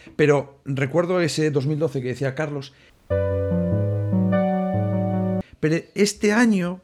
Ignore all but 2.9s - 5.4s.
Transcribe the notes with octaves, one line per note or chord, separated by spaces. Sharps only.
F#2 B4 D5
F#2
F3
G#2
G#2
F#3
F#3 D5 F#5
F#3
G#2
F#3
F#3